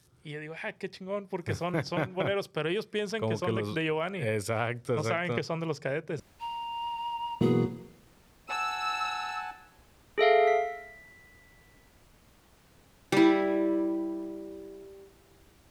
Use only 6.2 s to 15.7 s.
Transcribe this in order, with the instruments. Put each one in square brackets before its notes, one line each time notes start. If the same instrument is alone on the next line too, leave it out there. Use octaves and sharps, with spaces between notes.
[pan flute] A#5
[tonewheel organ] B2 E3 A#3 [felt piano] F#3 B3 F#4 [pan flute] G#4
[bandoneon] F#5 G#5 A5 [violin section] E6
[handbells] G#4 A4 E5 F5
B6
[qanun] G3 E4